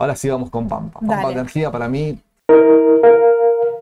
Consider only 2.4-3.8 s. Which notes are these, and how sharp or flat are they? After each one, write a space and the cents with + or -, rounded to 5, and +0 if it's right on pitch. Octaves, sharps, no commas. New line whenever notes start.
E4 -35 A#4 +0
A#4 +0 F5 +0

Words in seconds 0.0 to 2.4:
Ahora sí vamos con Pampa. Pampa Dale. Energía para mí,